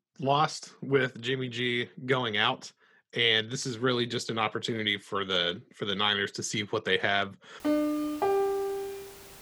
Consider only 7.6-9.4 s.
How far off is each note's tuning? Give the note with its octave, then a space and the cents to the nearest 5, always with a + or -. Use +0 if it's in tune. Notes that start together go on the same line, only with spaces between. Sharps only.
D4 +35
G4 +10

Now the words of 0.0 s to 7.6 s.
lost with Jimmy G going out. And this is really just an opportunity for the for the Niners to see what they have